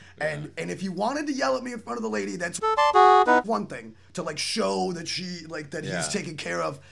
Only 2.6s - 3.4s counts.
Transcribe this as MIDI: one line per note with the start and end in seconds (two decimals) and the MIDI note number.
2.62 2.74 69
2.77 2.90 74
2.77 2.90 81
2.77 2.90 84
2.94 3.22 66
2.94 3.22 68
3.27 3.39 59
3.27 3.39 63
3.27 3.39 64
3.27 3.39 71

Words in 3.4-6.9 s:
one thing to like show that she like that Yeah. he's taken care of.